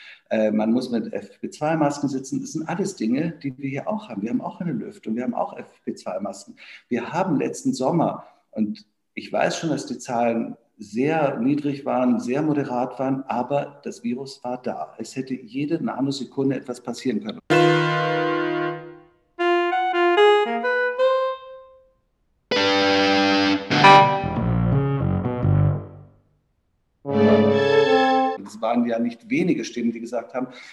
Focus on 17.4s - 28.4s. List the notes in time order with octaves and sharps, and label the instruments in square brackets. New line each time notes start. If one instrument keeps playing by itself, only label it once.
[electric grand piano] D#3 F4 B4 E7
[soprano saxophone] F4
F#5
F4
G#4
A#3
B4
C5
[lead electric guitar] D4 B4
B2 D3
[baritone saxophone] G3
[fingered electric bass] E1
A#1
C#3
F#1
B2
G1
[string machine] G#2 A3 D5 [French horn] C#3
[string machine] A4 A5 G#6
[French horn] C4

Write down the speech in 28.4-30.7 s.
Und es waren ja nicht wenige Stimmen, die gesagt haben,